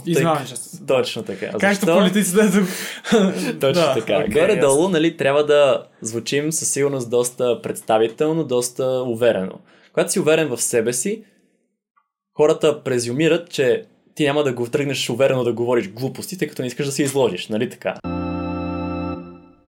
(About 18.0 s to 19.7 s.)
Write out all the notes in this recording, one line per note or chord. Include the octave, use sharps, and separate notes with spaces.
F2 F3 C4 D4 E6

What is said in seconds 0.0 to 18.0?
Измамничество. Тъй... Точно така. Както политиците да Точно да, така. Okay, Горе-долу, нали, трябва да звучим със сигурност доста представително, доста уверено. Когато си уверен в себе си, хората презюмират, че ти няма да го тръгнеш уверено да говориш глупости, тъй като не искаш да се изложиш, нали така?